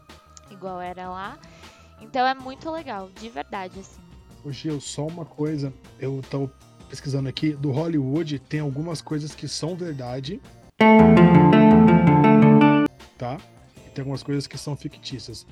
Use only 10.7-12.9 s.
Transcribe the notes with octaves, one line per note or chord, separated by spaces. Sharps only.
A3
E2
F3
D3
A3
E2
F3
D3
A3
D3
D4